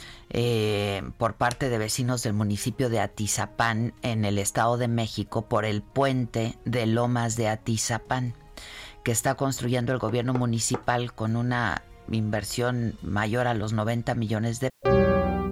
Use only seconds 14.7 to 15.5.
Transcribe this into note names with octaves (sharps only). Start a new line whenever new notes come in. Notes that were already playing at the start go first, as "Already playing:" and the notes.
B1 E2 G3 G4 C#5